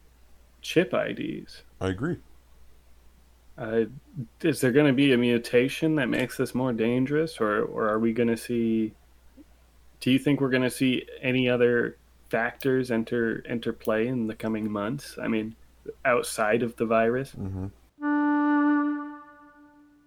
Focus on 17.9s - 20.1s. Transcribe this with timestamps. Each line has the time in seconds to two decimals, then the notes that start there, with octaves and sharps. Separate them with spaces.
18.00 D4